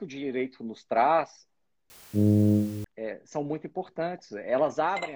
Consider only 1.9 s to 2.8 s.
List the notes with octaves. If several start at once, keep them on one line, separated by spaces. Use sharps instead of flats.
G#2